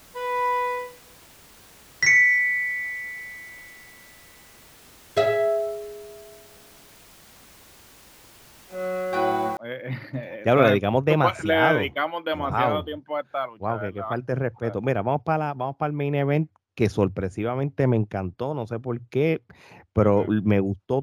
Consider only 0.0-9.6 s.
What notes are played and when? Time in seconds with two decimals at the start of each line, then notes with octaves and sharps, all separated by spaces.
0.15 B4 B5
2.03 B6 C#7
5.17 G#4 E5
8.71 F#3
9.13 A2 F#4 B4 G5